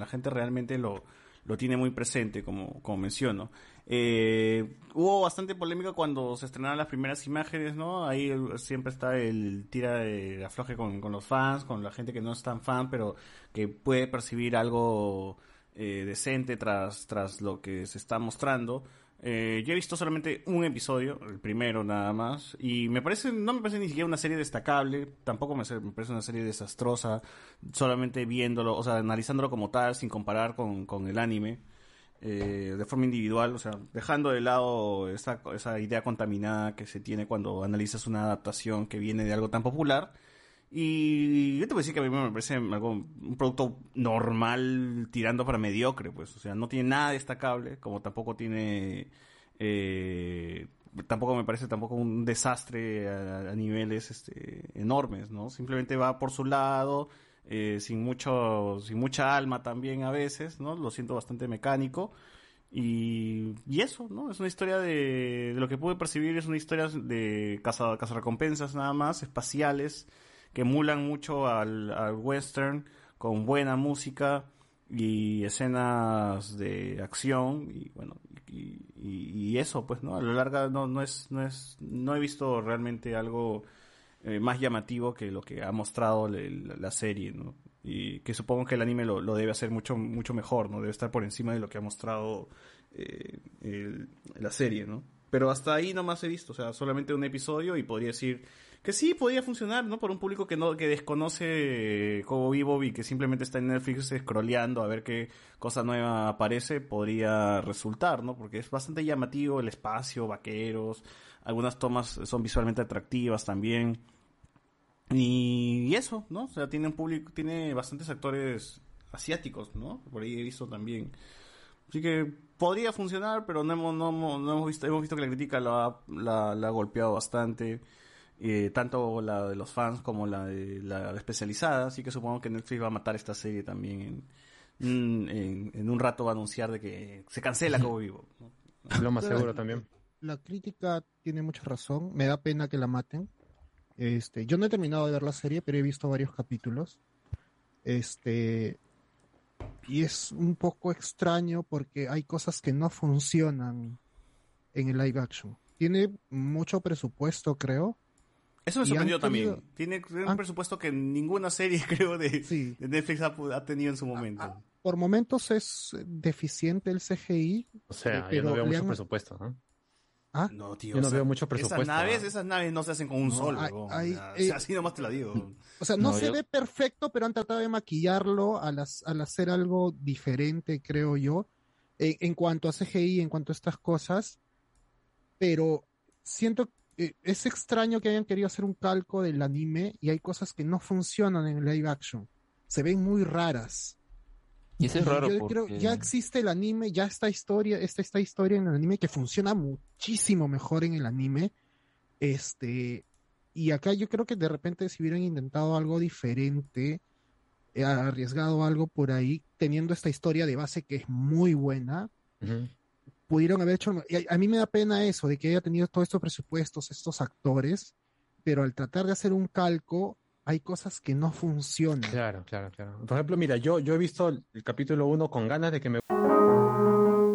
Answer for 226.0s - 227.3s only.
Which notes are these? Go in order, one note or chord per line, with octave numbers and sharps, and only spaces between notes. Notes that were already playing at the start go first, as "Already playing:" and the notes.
G#3 F#4
C#4
G#3 D#4
B2
G#3
G#3
G#3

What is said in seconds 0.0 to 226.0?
La gente realmente lo, lo tiene muy presente, como, como menciono. Eh, hubo bastante polémica cuando se estrenaron las primeras imágenes, ¿no? Ahí eh, siempre está el tira de afloje con, con los fans, con la gente que no es tan fan, pero que puede percibir algo eh, decente tras, tras lo que se está mostrando. Eh, yo he visto solamente un episodio, el primero nada más, y me parece, no me parece ni siquiera una serie destacable, tampoco me, parece una serie desastrosa, solamente viéndolo, o sea, analizándolo como tal, sin comparar con, con el anime, eh, de forma individual, o sea, dejando de lado esa, esa idea contaminada que se tiene cuando analizas una adaptación que viene de algo tan popular. Y yo te voy a decir que a mí me parece algo, un producto normal tirando para mediocre, pues. O sea, no tiene nada destacable, como tampoco tiene, eh, tampoco me parece tampoco un desastre a, niveles, este, enormes, ¿no? Simplemente va por su lado, eh, sin mucho, sin mucha alma también a veces, ¿no? Lo siento bastante mecánico. Y, y eso, ¿no? Es una historia de, de lo que pude percibir, es una historia de caza, cazarrecompensas nada más, espaciales, que emulan mucho al, al western, con buena música y escenas de acción, y bueno, y, y- eso, pues, ¿no? A lo largo no, no es, no es, no he visto realmente algo eh, más llamativo que lo que ha mostrado la, serie, ¿no? Y que supongo que el anime lo, debe hacer mucho, mucho mejor, ¿no? Debe estar por encima de lo que ha mostrado eh, la serie, ¿no? Pero hasta ahí nomás he visto, o sea, solamente un episodio y podría decir que sí, podría funcionar, ¿no? Por un público que no, que desconoce Cobo Vivo y que simplemente está en Netflix scrolleando a ver qué cosa nueva aparece, podría resultar, ¿no? Porque es bastante llamativo el espacio, vaqueros, algunas tomas son visualmente atractivas también. Y eso, ¿no? O sea, tiene un público, tiene bastantes actores asiáticos, ¿no? Por ahí he visto también. Así que podría funcionar, pero no hemos, no, hemos- no hemos visto, hemos visto que la crítica la, ha- la, la ha golpeado bastante. eh, tanto la de los fans como la de la especializada, así que supongo que Netflix va a matar esta serie también en, en, en un rato va a anunciar de que se cancela como vivo. ¿no? Lo más Pero seguro la- también. La crítica tiene mucha razón. Me da pena que la maten. Este, yo no he terminado de ver la serie, pero he visto varios capítulos. Este, y es un poco extraño porque hay cosas que no funcionan en el live action. Tiene mucho presupuesto, creo. Eso me sorprendió también. Tiene un han- presupuesto que ninguna serie, creo, de, de Netflix ha, tenido en su momento. Por momentos es deficiente el CGI. O sea, eh, yo no pero veo mucho han- presupuesto. ¿no? ¿Ah? No, tío. Yo no o sea, veo mucho presupuesto. Esas naves, esas naves no se hacen con un No, solo. hay- huevón. hay- o sea, eh, así nomás te la digo. O sea, no, No, se yo- ve perfecto, pero han tratado de maquillarlo al, hacer algo diferente, creo yo, en, en cuanto a CGI, en cuanto a estas cosas. Pero siento que es extraño que hayan querido hacer un calco del anime y hay cosas que no funcionan en live action. Se ven muy raras. Y eso es raro yo porque... creo ya existe el anime, ya esta historia, esta, esta historia en el anime que funciona muchísimo mejor en el anime. Este, y acá yo creo que de repente si hubieran intentado algo diferente, eh, arriesgado algo por ahí, teniendo esta historia de base que es muy buena, pudieron haber hecho, y a, a mí me da pena eso, de que haya tenido todos estos presupuestos, estos actores, pero al tratar de hacer un calco, hay cosas que no funcionan. Claro, claro, claro. Por ejemplo, mira, yo, yo he visto el, capítulo 1 con ganas de que me